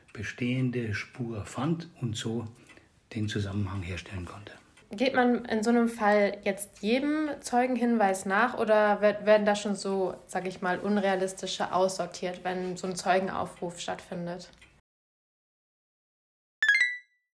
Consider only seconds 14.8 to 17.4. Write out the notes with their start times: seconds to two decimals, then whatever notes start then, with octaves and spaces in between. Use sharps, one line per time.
16.62 A6
16.69 G#6
16.75 C7
16.81 B6